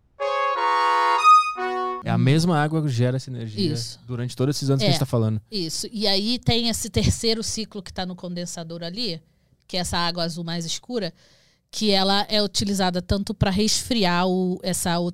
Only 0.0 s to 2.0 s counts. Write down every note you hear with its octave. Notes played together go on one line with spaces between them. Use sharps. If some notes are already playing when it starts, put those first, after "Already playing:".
G#4 C5 C#5
F4 G#4 B4 A#5 C#6
D#6
B3 F#4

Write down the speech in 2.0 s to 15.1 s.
É a mesma água que gera essa energia Isso. durante todos esses anos que É. a gente tá falando. Isso. E aí tem esse terceiro ciclo que está no condensador ali, que é essa água azul mais escura, que ela é utilizada tanto para resfriar o, essa,